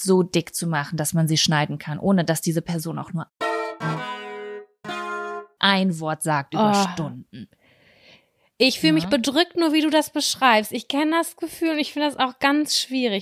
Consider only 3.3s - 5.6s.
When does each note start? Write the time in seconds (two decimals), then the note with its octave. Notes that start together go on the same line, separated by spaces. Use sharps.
3.41 E4 A4 D#5
3.80 A#2 D#3 A3
3.96 G#3 B3
4.84 G#3 F4